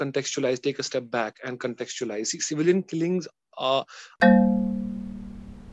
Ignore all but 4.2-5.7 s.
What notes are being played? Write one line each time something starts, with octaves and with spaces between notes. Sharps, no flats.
G3 A#3 C5 F5 G6